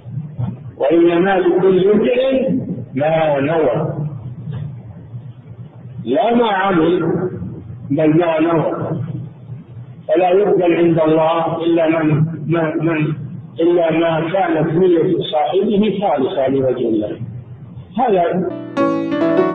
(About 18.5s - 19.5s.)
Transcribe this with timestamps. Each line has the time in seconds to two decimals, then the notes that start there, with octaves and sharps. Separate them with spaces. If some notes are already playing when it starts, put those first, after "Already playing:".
Already playing: B2 F#3 D4 E4
18.77 A2 E3 C#4
19.11 D4
19.21 E3 E4
19.29 D4
19.37 F#3 F#4